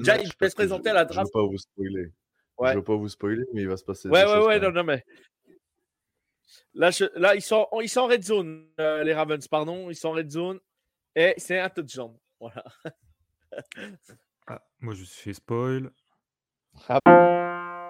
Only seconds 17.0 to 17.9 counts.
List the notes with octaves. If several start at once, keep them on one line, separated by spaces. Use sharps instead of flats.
F3